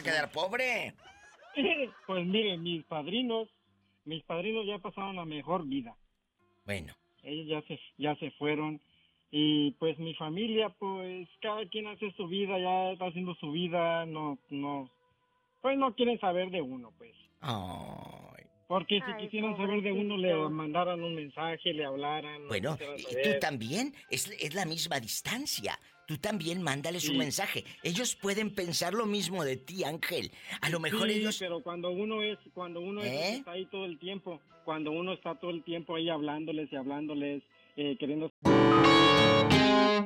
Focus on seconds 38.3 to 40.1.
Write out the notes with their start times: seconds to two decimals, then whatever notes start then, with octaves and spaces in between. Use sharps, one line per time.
38.45 B2 D3 G3 C#4 E4 A#5
38.72 F#1 D#6
38.85 C#5
39.17 A2 F3
39.52 G#3 C4 G4 G#4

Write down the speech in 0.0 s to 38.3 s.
a quedar pobre. Pues mire, mis padrinos mis padrinos ya pasaron la mejor vida. Bueno. Ellos ya se, ya se fueron. Y pues mi familia, pues cada quien hace su vida, ya está haciendo su vida, no, no, pues no quieren saber de uno, pues. Ay. Porque si quisieran saber de uno, le mandaran un mensaje, le hablaran. Bueno, y tú también, es, es, la misma distancia. Tú también mándales un mensaje. Ellos pueden pensar lo mismo de ti, Ángel. A lo mejor sí, ellos. pero cuando uno es, cuando uno ¿Eh? está ahí todo el tiempo, cuando uno está todo el tiempo ahí hablándoles y hablándoles, eh, queriendo